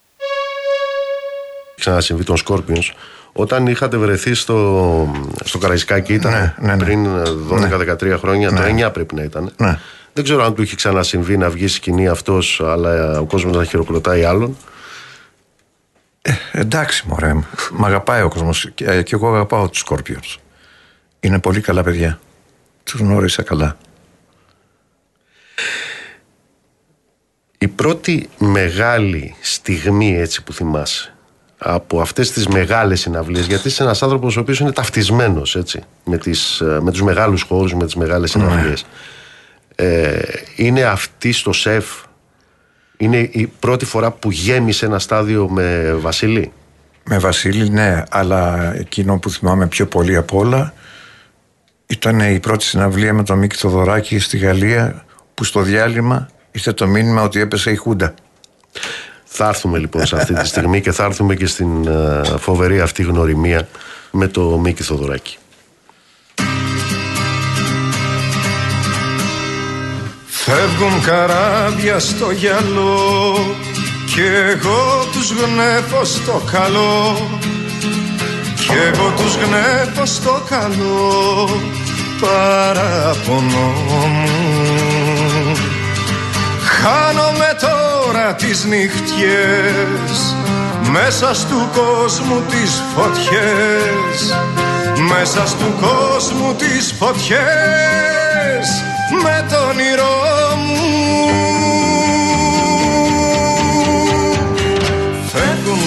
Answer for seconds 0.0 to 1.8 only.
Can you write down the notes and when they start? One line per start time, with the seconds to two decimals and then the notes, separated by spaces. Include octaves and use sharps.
0.19 C#5
0.61 C#5